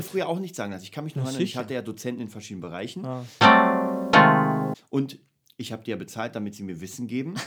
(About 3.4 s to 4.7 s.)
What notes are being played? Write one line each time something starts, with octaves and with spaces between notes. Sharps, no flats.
F#3 G3 A3 C4 D5
C3 D#3 G#3 A3 F4